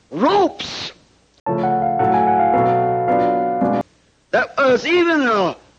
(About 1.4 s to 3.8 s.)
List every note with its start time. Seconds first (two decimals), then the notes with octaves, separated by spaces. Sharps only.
1.46 C#3 F3 A3 C#4 A5
1.64 F#5
1.82 F5
1.99 A2 F#3 A3 F#5
2.14 G#5
2.27 F#5
2.40 F5
2.53 B2 F#3 B3 F#4 A4 F5
3.08 F#3 B3 D4 F4 F5
3.61 B2 G#3 B3 D4 G#4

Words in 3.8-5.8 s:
that was even a